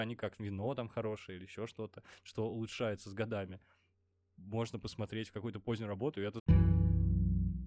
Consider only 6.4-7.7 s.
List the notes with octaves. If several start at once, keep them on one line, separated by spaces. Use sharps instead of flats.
B1 F#2 E3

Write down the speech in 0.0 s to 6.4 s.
они как вино там хорошее или еще что-то, что улучшается с годами. Можно посмотреть в какую-то позднюю работу, и это